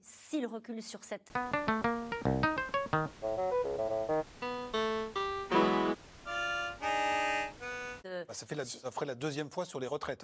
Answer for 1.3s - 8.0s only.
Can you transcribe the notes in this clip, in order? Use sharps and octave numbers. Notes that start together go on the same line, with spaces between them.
B3
D4
A3
A#3
A#4
C2
D#4
C5
C#5
D#3
A2
F#3
B4
C#2
A2
A2
D#3
B3
A3
G4
E3 F#3 G#3 B3
F4 D5 F6
D4 D#4 G#4
B3